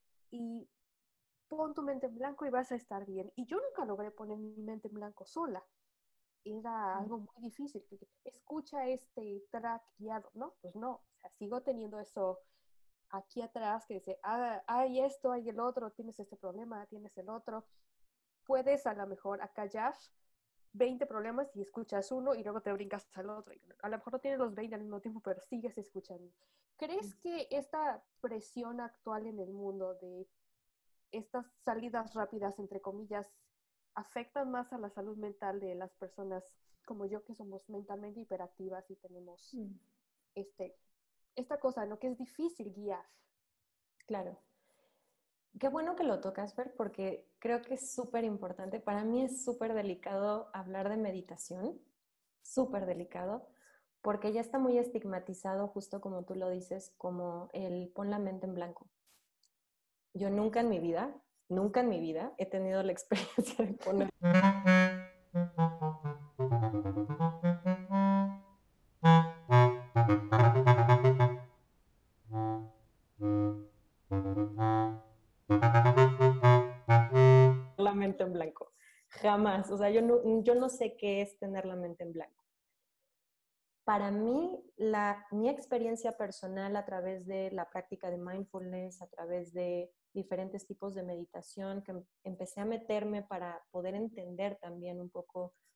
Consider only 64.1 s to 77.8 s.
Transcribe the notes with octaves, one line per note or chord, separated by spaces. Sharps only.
F3
F#3
G3
F#3
F3
E3
D#3
D3
C3
A#2
A2
G#2
G2
G#2
D3
E3
F3
F#3
G3
E3
B2
A#2
G#2
A2
B2
A#2
C3
B2
A#2
B2
C3
B2
A2
G#2
G2
G2
G#2
A2
G#2
A#2
A#2
B2
C3
C3
B2
A#2
C3